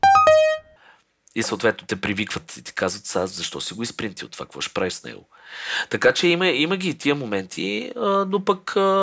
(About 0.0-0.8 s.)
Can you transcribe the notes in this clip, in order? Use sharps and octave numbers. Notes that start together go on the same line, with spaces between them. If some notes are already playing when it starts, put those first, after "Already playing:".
G5
D#6
D#5